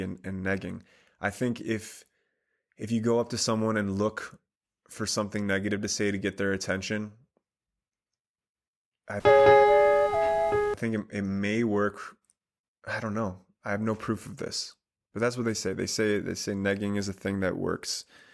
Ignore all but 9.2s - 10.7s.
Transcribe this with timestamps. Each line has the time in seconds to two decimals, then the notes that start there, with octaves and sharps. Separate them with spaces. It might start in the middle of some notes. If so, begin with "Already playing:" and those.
9.25 G#4 D5
9.29 C#5
9.46 G#4
9.68 D5
10.10 G#5
10.14 E5
10.52 G#4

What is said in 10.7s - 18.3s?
think it, it may work i don't know i have no proof of this but that's what they say. They say they say negging is a thing that works.